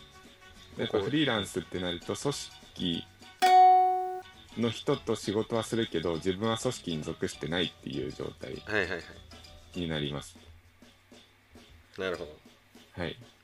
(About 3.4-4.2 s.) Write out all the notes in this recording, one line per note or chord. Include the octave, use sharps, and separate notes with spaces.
F#4 F#5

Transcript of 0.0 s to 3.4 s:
やっぱフリーランスってなると組織